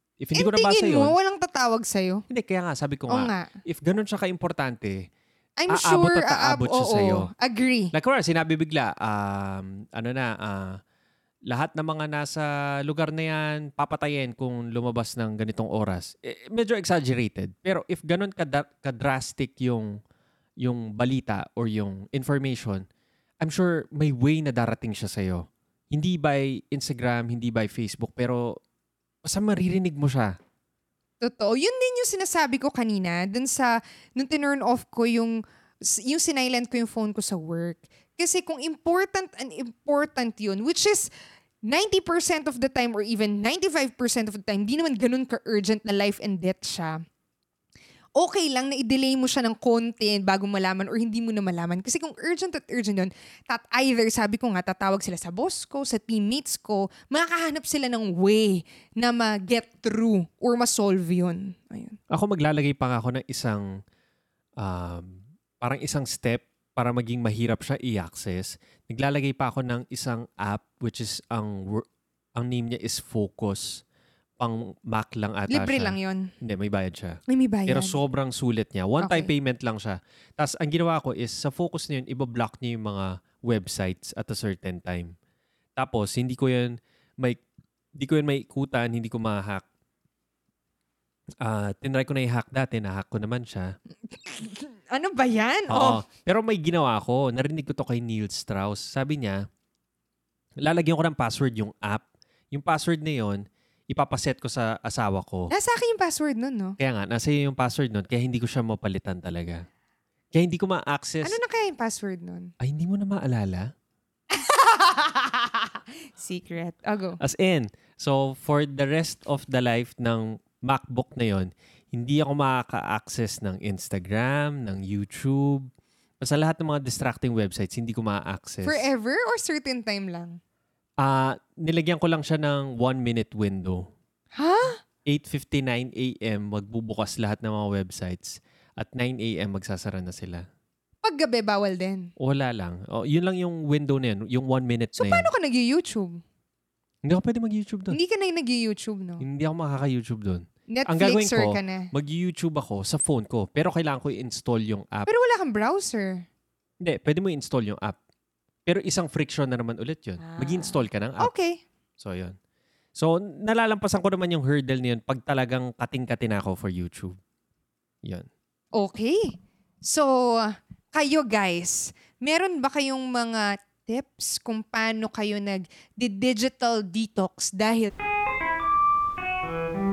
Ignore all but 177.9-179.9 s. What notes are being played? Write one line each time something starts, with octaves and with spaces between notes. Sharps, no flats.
G#4
C5
E4
D6
F#4
E3
G3